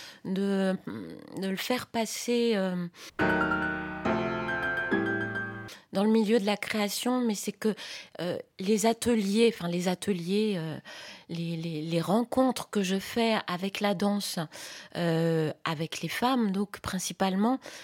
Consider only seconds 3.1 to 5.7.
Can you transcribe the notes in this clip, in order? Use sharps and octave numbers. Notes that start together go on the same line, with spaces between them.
D#2 D#3 F#3 A3 F#6
F#6
F6
F6
F#6
D2 C3 F3 A3
G6
G6
G6
A2 E3 G3 G#6
G6
G6
G6